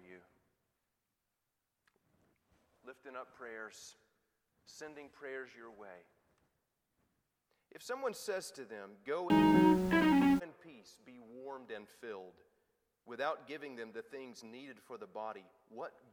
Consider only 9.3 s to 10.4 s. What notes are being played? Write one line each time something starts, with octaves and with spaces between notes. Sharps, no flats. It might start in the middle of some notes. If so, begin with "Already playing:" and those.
Already playing: E3 F#3 G#3 D#4
F#3
E4
D#4
C#4
C#4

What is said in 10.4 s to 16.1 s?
in peace, be warmed and filled, without giving them the things needed for the body, what